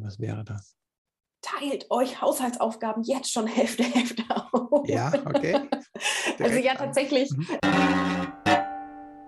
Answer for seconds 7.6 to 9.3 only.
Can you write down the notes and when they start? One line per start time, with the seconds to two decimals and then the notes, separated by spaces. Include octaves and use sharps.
7.63 F#2
7.72 F2
8.46 G2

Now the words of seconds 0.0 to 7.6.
Was wäre das? Teilt euch Haushaltsaufgaben jetzt schon Hälfte, Hälfte Ja, okay. also ja, tatsächlich, mhm.